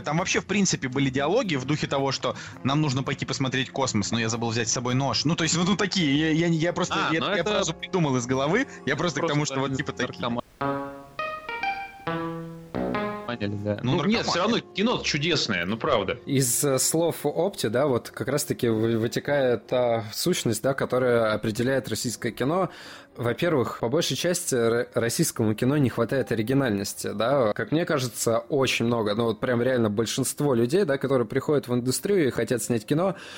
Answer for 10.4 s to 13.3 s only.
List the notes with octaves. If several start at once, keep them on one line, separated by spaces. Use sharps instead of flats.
C#3
D#5
A#4
G5
E3
B1
G#3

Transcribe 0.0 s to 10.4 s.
Там вообще, в принципе, были диалоги в духе того, что нам нужно пойти посмотреть космос, но я забыл взять с собой нож. Ну, то есть, ну, такие. Я, я, я просто А, я, ну я это- фразу придумал из головы. Я просто, к тому, что вот типа такие.